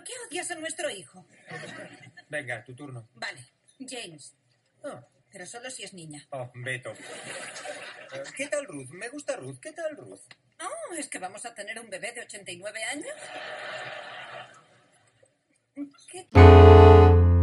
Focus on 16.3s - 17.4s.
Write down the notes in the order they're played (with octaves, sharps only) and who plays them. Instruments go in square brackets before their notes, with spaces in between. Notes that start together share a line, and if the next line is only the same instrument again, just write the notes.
[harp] F2 C#7 [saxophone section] D3 A3 G#4